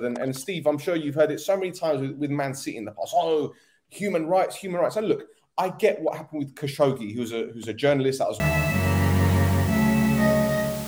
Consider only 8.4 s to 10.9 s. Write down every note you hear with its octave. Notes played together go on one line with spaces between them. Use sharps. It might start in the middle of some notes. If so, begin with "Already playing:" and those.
Already playing: D#2 D3 G3 E5
F#2 C#3 E3 G3 A#3
D2 C#3 F#3 A3 E5
D#5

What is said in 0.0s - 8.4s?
And, and, Steve, I'm sure you've heard it so many times with, with Man City in the past. Oh, human rights, human rights. And look, I get what happened with Khashoggi, who's a who's a journalist that was